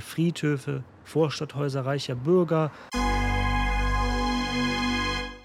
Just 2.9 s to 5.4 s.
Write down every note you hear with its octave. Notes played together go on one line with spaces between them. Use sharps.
G1 B3 G#5 C6